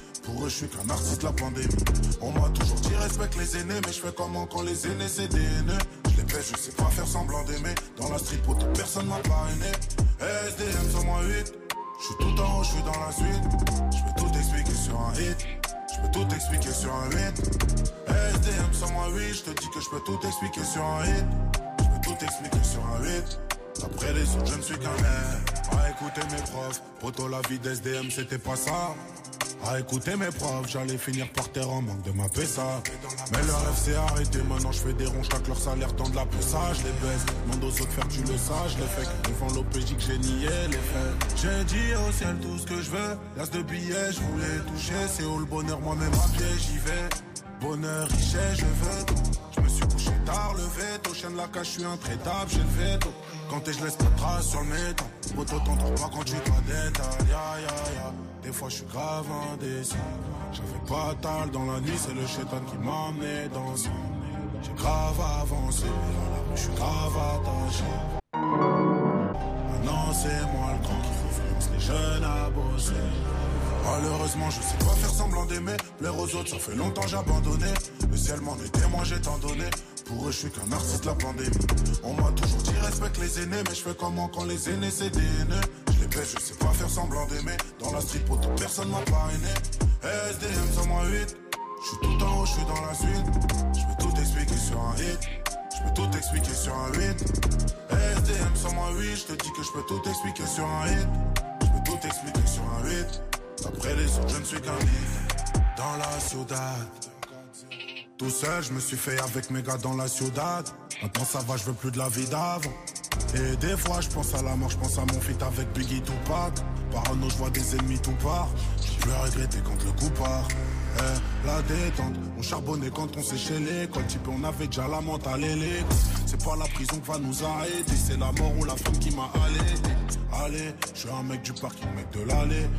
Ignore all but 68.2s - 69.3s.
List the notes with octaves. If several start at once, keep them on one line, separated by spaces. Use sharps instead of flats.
D#2 A#5
B5
D3 F#3 C6
C#6
D#2
D3 F#3
G2